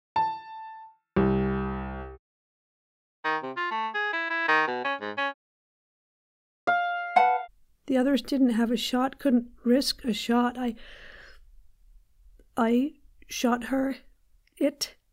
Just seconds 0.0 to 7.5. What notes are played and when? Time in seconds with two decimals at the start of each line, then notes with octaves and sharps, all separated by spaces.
0.16 A5
1.16 C2
3.24 D#3
3.43 C3
3.57 F4
3.71 A3
3.94 G#4
4.13 E4
4.30 E4
4.48 D#3
4.67 B2
4.84 C#4
5.01 G#2
5.17 C#4
6.67 F5
7.16 B4 F#5 A5